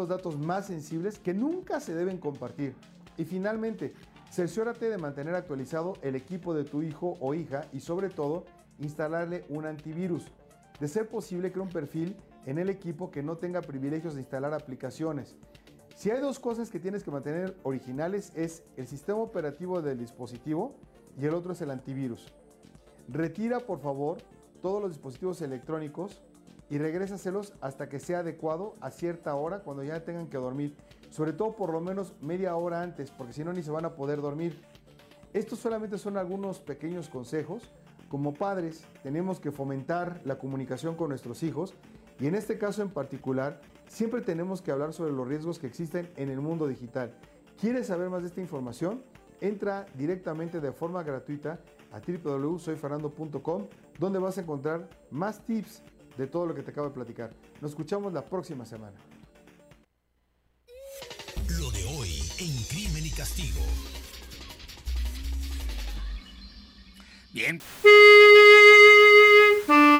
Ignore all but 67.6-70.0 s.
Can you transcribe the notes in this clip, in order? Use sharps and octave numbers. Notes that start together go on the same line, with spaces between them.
G#4
D4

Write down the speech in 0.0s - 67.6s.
los datos más sensibles que nunca se deben compartir. Y finalmente, cerciórate de mantener actualizado el equipo de tu hijo o hija y sobre todo instalarle un antivirus. De ser posible, crea un perfil en el equipo que no tenga privilegios de instalar aplicaciones. Si hay dos cosas que tienes que mantener originales es el sistema operativo del dispositivo y el otro es el antivirus. Retira por favor todos los dispositivos electrónicos y regrésaselos hasta que sea adecuado a cierta hora cuando ya tengan que dormir. Sobre todo por lo menos media hora antes, porque si no ni se van a poder dormir. Estos solamente son algunos pequeños consejos. Como padres tenemos que fomentar la comunicación con nuestros hijos y en este caso en particular siempre tenemos que hablar sobre los riesgos que existen en el mundo digital. ¿Quieres saber más de esta información? Entra directamente de forma gratuita a www.soyfernando.com donde vas a encontrar más tips de todo lo que te acabo de platicar. Nos escuchamos la próxima semana. Lo de hoy en Crimen y Castigo. Bien,